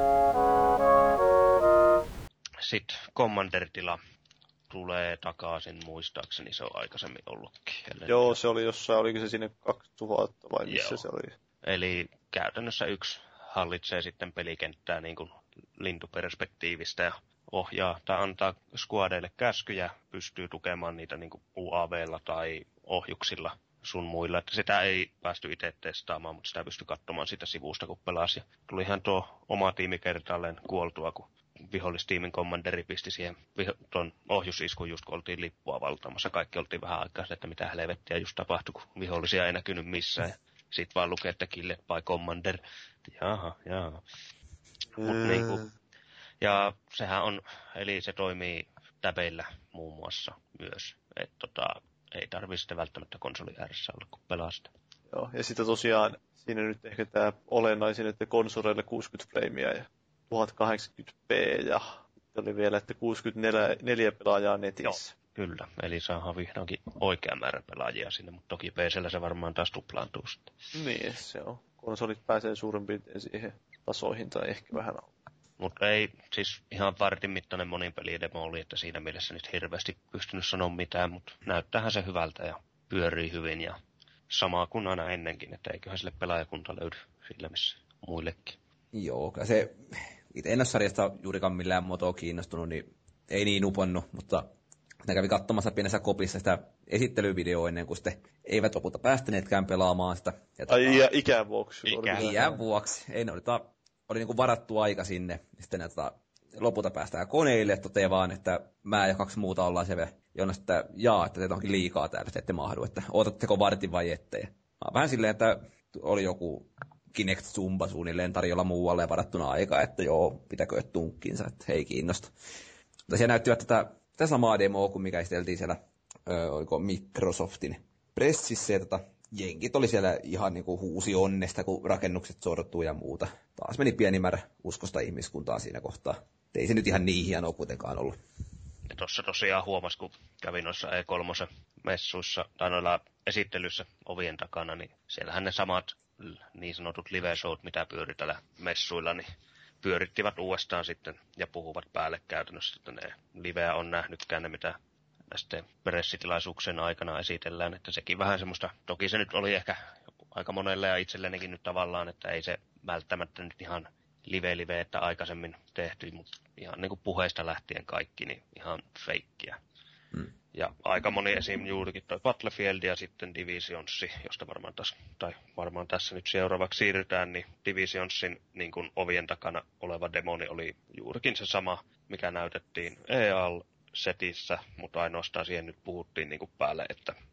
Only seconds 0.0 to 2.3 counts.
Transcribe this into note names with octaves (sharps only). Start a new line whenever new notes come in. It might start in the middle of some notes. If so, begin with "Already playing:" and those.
Already playing: C#4 G#4 C#5 F5
G#3 C#4 G#4 B4 F#5
G#3 C#4 G#4 C#5 F5
F#4 A#4 C#5
F4 A#4 D#5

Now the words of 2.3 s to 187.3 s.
sitten Commander-tila tulee takaisin, muistaakseni se on aikaisemmin ollutkin. Ellei Joo, se oli jossain, oliko se sinne 2000 vai missä Joo. se oli? Eli käytännössä yksi hallitsee sitten pelikenttää niin kuin lintuperspektiivistä ja ohjaa tai antaa squadeille käskyjä, pystyy tukemaan niitä niin kuin UAVlla tai ohjuksilla sun muilla. Että sitä ei päästy itse testaamaan, mutta sitä pystyi katsomaan sitä sivusta, kun pelasi. Ja Tulihan tuo oma tiimi kertaalleen kuoltua, kun vihollistiimin kommanderi pisti siihen viho- tuon ohjusiskun just kun oltiin lippua valtaamassa. Kaikki oltiin vähän aikaa että mitä helvettiä just tapahtui, kun vihollisia ei näkynyt missään. Ja sit vaan lukee, että killed by commander. Jaha, jaha. Mut Mm. niinku, ja sehän on, eli se toimii täbeillä muun muassa myös. Että tota, ei tarvitse sitten välttämättä konsoli ääressä olla, kun pelaa sitä. Joo, ja sitten tosiaan siinä nyt ehkä tämä olennaisin, että konsoleille 60 freimiä ja 1080p ja sitten oli vielä, että 64 pelaajaa netissä. Kyllä, eli saadaan vihdoinkin oikea määrä pelaajia sinne, mutta toki PCllä se varmaan taas tuplaantuu sitten. Niin, se on. Konsolit pääsee suurin piirtein siihen tasoihin tai ehkä vähän. Mutta ei, siis ihan vartin mittainen monin pelidemo oli, että siinä mielessä nyt hirveästi pystynyt sanomaan mitään, mutta näyttäähän se hyvältä ja pyörii hyvin ja samaa kuin aina ennenkin, että eiköhän sille pelaajakunta löydy sillä missä muillekin. Joo, kyllä se, itse en ole sarjasta juurikaan millään muotoa kiinnostunut, niin ei niin uponnut, mutta ne kävi katsomassa pienessä kopissa sitä esittelyvideoa ennen kuin sitten eivät lopulta päästäneetkään pelaamaan sitä. Ja Ai tota, iä, ikään vuoksi. Ikä. iän vuoksi. Ei, ne oli, oli niinku varattu aika sinne. Sitten ne, tota, lopulta päästään koneille, toteaa vaan, että mä ja kaksi muuta ollaan siellä jonas, että jaa, että teitä onkin liikaa täällä, että ette mahdu, että odotatteko vartin vai ette. Ja vähän silleen, että oli joku Kinect Zumba suunnilleen tarjolla muualle varattuna aika, että joo, pitäkö tunkkinsa, että ei kiinnosta. Mutta siellä näyttivät tätä, tätä samaa demoa kuin mikä esiteltiin siellä, ö, oliko Microsoftin pressissä, ja tota, jenkit oli siellä ihan niinku huusi onnesta, kun rakennukset sortuu ja muuta. Taas meni pieni määrä uskosta ihmiskuntaa siinä kohtaa. Ei se nyt ihan niin hienoa kuitenkaan ollut. Ja tuossa tosiaan huomasi, kun kävin noissa E3 messuissa tai noilla esittelyssä ovien takana, niin siellähän ne samat niin sanotut live showt, mitä pyöri tällä messuilla, niin pyörittivät uudestaan sitten ja puhuvat päälle käytännössä, että ne liveä on nähnytkään ne, mitä sitten pressitilaisuuksien aikana esitellään, että sekin vähän semmoista, toki se nyt oli ehkä aika monelle ja itsellenikin nyt tavallaan, että ei se välttämättä nyt ihan live-live, että aikaisemmin tehty, mutta ihan niin kuin puheesta lähtien kaikki, niin ihan feikkiä. Hmm. Ja aika moni esim. juurikin toi Battlefield ja sitten Divisionsi, josta varmaan, tässä, tai varmaan tässä nyt seuraavaksi siirrytään, niin Divisionsin niin kuin ovien takana oleva demoni oli juurikin se sama, mikä näytettiin EAL-setissä, mutta ainoastaan siihen nyt puhuttiin niin kuin päälle, että